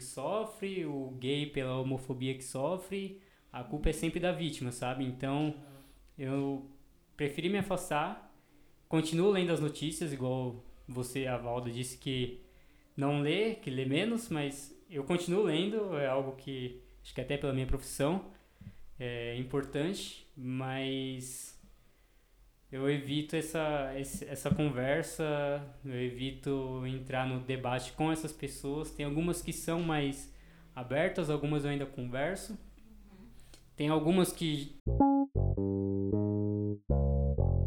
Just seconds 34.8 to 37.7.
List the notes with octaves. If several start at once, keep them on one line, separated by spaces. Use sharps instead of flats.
A#1
C#4
F#1
G2
G#2
C#2
F1